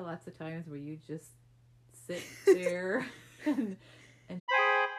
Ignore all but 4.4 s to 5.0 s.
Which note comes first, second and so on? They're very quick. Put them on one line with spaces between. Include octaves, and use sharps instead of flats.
B5 C5 G#5 G5 G#4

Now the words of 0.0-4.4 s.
lots of times where you just sit there and and